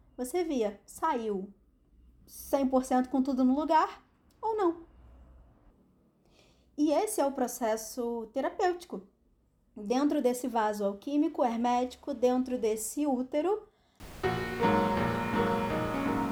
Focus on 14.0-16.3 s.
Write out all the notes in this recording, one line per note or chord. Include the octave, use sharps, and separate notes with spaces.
A#1 F#4
G#2 F#3 A#3
A#1
G#2 F#3 A#3
A#1 D#4
C#4
G#2 F#3 A#3